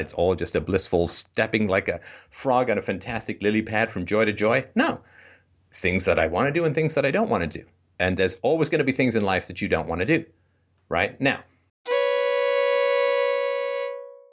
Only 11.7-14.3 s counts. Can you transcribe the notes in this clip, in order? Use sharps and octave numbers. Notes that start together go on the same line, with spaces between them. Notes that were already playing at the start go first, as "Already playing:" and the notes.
B4 C#5